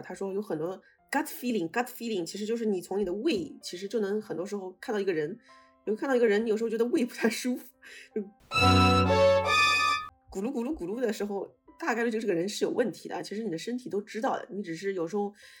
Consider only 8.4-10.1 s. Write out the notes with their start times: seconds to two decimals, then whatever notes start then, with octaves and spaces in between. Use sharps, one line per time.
8.55 F#2 B3 E6 F6
9.08 A4 C#5
9.47 D6 D#6 A6